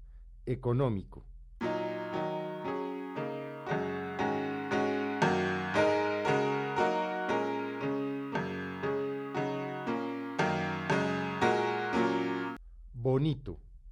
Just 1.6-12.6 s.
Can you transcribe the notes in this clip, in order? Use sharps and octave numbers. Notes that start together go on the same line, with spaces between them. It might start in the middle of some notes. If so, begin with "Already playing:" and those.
A#2 F#3 D#4
D#3 F#3 D#4
F#3 C#4 G#4
C#3 A#3 D#4
F#2 C#3 G#3 F#4
G#2 D#3 G#3 C#4 F#4
G#2 G#3 C#4 F#4
F#2 D#3 A#3 F#4
G#2 G#3 D#4 A#4
C#3 G#3 F#4 A#4
F#3 A#3 D#4 F#4 A#4
A#2 G#3 C#4 A#4
C#3 G#3 C#4
F#2 C#3 A#3
C#3 G#3 C#4 G#4
C#3 F#3 D#4 F#4
A#2 A#3 C#4
F#2 D#3 A#3
F#2 C#3 G#3
A#2 G#3 F#4 A#4
A#2 F#3 A#3 C#4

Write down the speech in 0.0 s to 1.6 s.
económico,